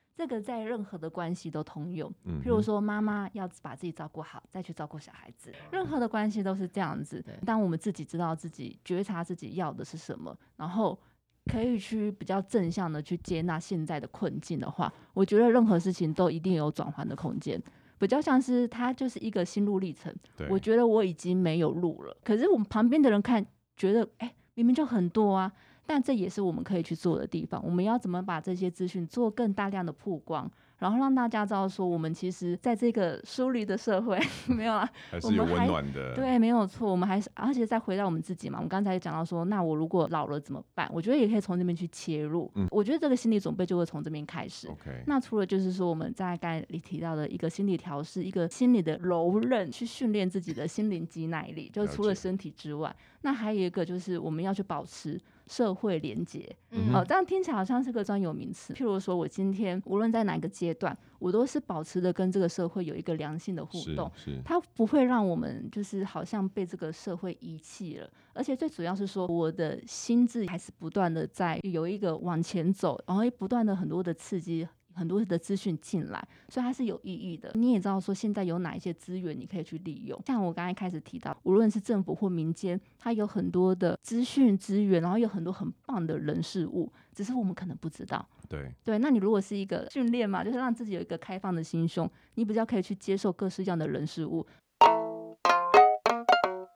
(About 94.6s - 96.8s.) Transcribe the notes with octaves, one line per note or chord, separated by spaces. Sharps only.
E3 A3 A#5
F3 F4
G#4 D#5 F#5
A3 A#3
F5 F#5
F#3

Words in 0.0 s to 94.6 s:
这个在任何的关系都通用。譬如说妈妈要把自己照顾好，再去照顾小孩子，任何的关系都是这样子。当我们自己知道自己觉察自己要的是什么，然后可以去比较正向的去接纳现在的困境的话，我觉得任何事情都一定有转换的空间。比较像是它就是一个心路历程，我觉得我已经没有路了，可是我们旁边的人看觉得，哎，明明就很多啊。但这也是我们可以去做的地方。我们要怎么把这些资讯做更大量的曝光，然后让大家知道说，我们其实在这个疏离的社会没有啊，还是有温暖的。对，没有错。我们还是，而且再回到我们自己嘛。我们刚才也讲到说，那我如果老了怎么办？我觉得也可以从这边去切入。嗯，我觉得这个心理准备就会从这边开始。OK。那除了就是说，我们在刚才里提到的一个心理调试，一个心理的柔韧，去训练自己的心灵及耐力，就是除了身体之外，那还有一个就是我们要去保持。社会连接，嗯、哦，这样听起来好像是个专有名词。譬如说，我今天无论在哪个阶段，我都是保持着跟这个社会有一个良性的互动，它不会让我们就是好像被这个社会遗弃了。而且最主要是说，我的心智还是不断的在有一个往前走，然后不断的很多的刺激。很多的资讯进来，所以它是有意义的。你也知道说，现在有哪一些资源你可以去利用？像我刚才开始提到，无论是政府或民间，它有很多的资讯资源，然后有很多很棒的人事物，只是我们可能不知道。对对，那你如果是一个训练嘛，就是让自己有一个开放的心胸，你比较可以去接受各式各样的人事物。